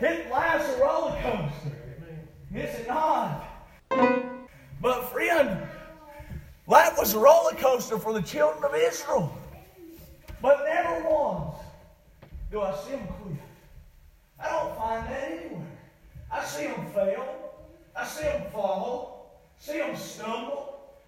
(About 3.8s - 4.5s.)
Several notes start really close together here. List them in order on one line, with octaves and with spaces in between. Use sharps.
C5 C4 B3 B4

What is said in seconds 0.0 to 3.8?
Hey, life's a roller coaster. Is it not?